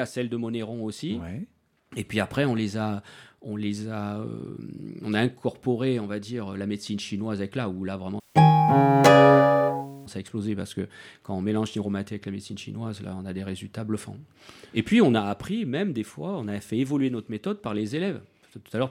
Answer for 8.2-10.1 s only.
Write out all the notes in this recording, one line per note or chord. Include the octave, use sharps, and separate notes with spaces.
D#3 G5 G#5
C#3
G#4 B4 D5 G#5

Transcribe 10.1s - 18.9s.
ça a explosé parce que quand on mélange Niromaté avec la médecine chinoise, là, on a des résultats bluffants. Et puis on a appris, même des fois, on a fait évoluer notre méthode par les élèves. Tout à l'heure,